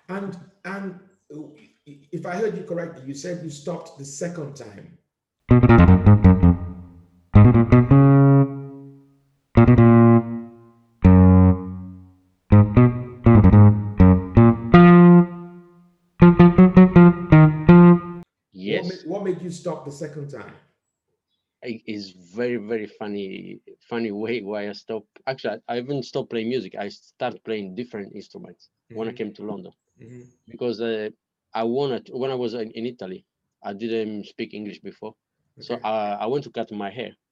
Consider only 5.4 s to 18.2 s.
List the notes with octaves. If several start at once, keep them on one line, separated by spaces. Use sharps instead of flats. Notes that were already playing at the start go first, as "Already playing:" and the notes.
B2
B2
A#2
F2
F#2
G#2
F#2
F2
G#2
B2
A#2
B2
C#3
A#2
B2
A#2
F#2
G#2
B2
A#2
G#2
F#2
G#2
F#2
A#2
F3
F3
F3
F#3
F#3
F3
D#3
F3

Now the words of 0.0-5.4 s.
And and uh, if I heard you correctly, you said you stopped the second time.